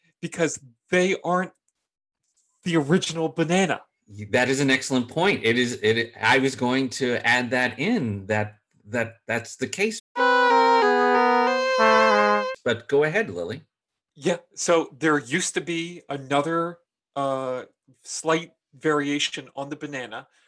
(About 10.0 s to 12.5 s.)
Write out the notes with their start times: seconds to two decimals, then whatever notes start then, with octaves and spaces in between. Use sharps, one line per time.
10.17 C4 B4
10.50 C4 A#4
10.82 B3 G#4
11.14 A#4
11.47 C5
11.79 A3
12.11 G#3